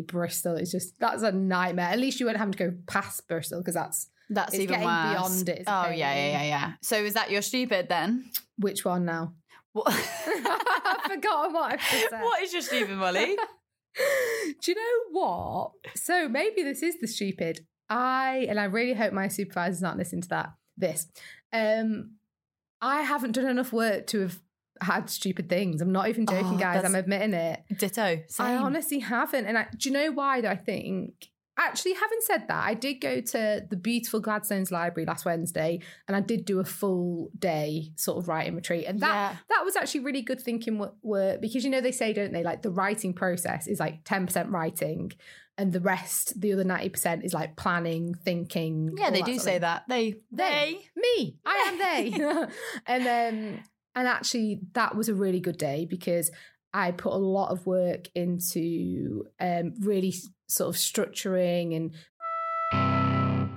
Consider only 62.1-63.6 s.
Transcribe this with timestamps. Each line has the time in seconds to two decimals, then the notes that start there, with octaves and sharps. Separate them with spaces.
62.23 E5
62.72 G2 C3